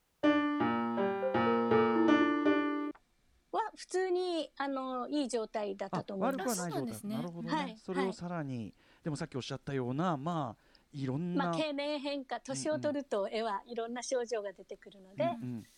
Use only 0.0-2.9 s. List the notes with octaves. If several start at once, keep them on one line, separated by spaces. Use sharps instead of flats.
D4 D5
A#2
G3 D5
C5
A#2
A#4
A#2 A4
E4
D4
F4
D4 G4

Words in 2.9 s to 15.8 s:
は普通にあのいい状態だったと思い悪くます。はない状態。なんですね。なるほどね、はい。それをさらに、でもさっきおっしゃったような、まあいろんな。まあ、経年変化年を取ると絵はいろんな症状が出てくるので、うんうん。